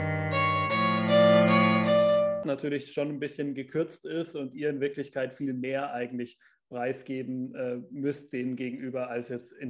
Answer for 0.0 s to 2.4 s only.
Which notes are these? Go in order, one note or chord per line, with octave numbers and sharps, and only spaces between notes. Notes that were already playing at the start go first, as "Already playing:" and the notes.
Already playing: G2 D#3
C#5
A2 F3 C#5
D5
C#5
D5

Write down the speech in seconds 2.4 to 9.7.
natürlich schon ein bisschen gekürzt ist und ihr in Wirklichkeit viel mehr eigentlich preisgeben äh, müsst denen gegenüber, als jetzt in